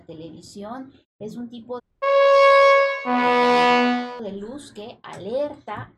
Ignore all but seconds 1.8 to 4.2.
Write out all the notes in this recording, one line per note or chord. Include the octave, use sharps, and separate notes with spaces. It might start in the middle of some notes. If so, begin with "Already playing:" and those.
C#5
B3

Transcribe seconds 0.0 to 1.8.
televisión, es un tipo